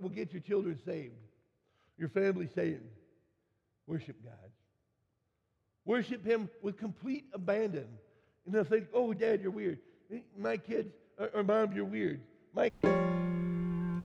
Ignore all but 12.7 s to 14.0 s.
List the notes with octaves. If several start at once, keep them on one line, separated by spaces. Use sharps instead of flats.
F3 G3 C#5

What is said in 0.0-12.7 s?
will get your children saved, your family saved. Worship God. Worship Him with complete abandon. And they'll think, oh, Dad, you're weird. My kids, or, or mom, you're weird. My